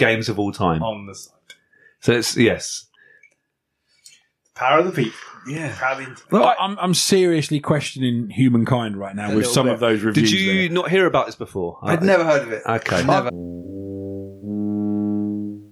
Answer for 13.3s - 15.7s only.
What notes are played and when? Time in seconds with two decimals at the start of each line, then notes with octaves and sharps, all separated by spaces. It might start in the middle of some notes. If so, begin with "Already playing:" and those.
Already playing: F2
13.63 G2
14.43 G#2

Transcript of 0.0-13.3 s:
games of all time. on the site. So it's yes. Power of the people. Yeah. Power of the internet. Well, I, I'm, I'm seriously questioning humankind right now with little some bit. of those reviews. Did you there. not hear about this before? I'd uh, never heard of it. Okay. Never